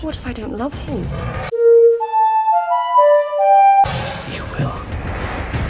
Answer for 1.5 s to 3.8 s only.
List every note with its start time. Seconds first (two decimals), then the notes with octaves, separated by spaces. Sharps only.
1.52 A#4
2.00 A5
2.52 F5
2.70 B5
2.97 D5
3.38 G5